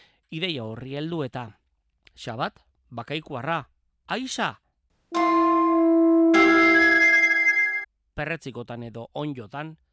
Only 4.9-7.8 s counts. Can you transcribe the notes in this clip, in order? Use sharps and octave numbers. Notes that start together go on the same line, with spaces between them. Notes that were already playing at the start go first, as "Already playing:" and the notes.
E4 F4 C6
G4 E5 F5 G#6 C7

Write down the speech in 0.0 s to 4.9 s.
ideia horri heldu eta xabat, bakaikuarra, aisa,